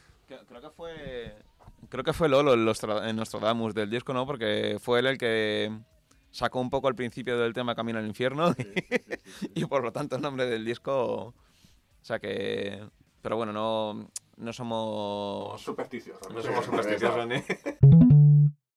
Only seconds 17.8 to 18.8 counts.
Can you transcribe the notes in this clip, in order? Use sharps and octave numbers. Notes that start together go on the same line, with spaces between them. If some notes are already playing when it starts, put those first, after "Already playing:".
C#3
E3
B3
D3